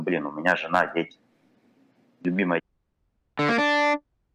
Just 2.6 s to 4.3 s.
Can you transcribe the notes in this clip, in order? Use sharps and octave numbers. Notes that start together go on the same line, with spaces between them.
D3
A#3
D4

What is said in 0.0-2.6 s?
блин, у меня жена, дети, любимая